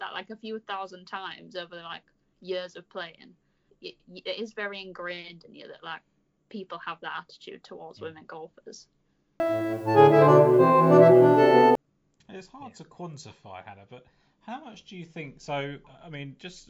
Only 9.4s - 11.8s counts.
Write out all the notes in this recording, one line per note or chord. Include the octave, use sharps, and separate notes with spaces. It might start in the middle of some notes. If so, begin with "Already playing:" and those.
Already playing: E4 E5
A2
A2
A2
A5
D3 G#4 G#5
D3 E4 E5
C5
B2 D4 D5
B2
E3 C4 C5
E3
B2 D4 D5
E4 E5
B2
D4
C3 A4 A5
B3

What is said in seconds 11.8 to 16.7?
It's hard to quantify, Hannah, but how much do you think? So, I mean, just